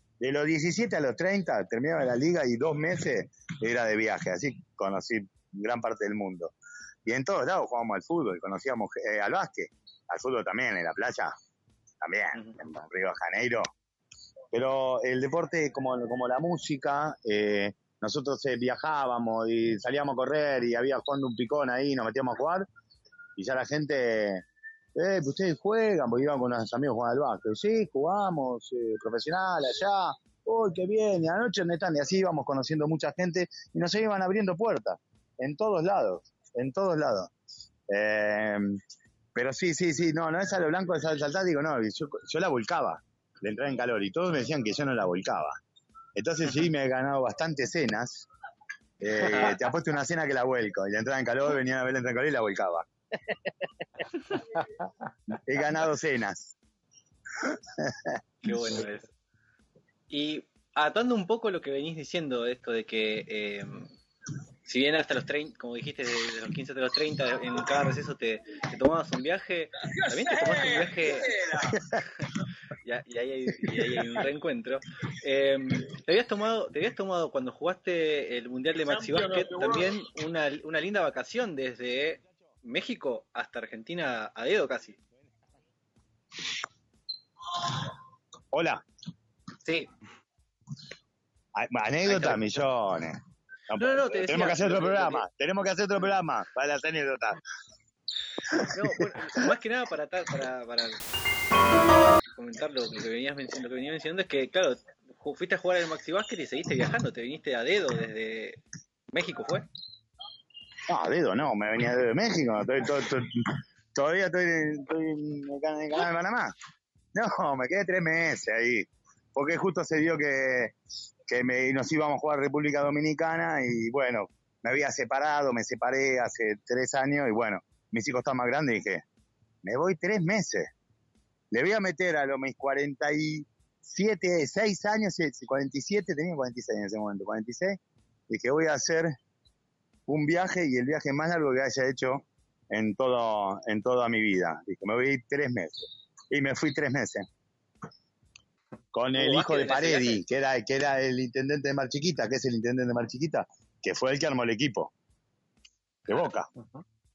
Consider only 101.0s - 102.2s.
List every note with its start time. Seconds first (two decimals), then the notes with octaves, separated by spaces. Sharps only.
101.14 F7
101.25 C7
101.51 F1 C#6 D#7 G7
101.72 E4
101.89 E4 C#5 D#5 A#5 D6
102.05 D#1 F5 D#6